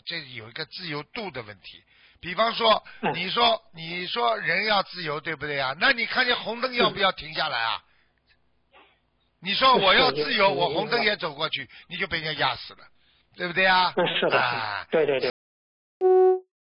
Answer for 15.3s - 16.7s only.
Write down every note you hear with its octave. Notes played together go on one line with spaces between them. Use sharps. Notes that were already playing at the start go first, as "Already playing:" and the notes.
F#4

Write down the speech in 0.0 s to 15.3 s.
这有一个自由度的问题。比方说，你说你说人要自由，对不对啊？那你看见红灯要不要停下来啊？你说我要自由，我红灯也走过去，你就被人家压死了，对不对啊？嗯是的啊，对对对。